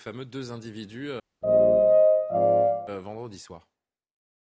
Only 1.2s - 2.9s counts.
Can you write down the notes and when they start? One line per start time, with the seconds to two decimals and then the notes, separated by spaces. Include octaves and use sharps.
1.42 A#1 A#2 G3 C5 D#5
2.29 G#2 F3 G#3 C4 D5 F5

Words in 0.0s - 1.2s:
fameux deux individus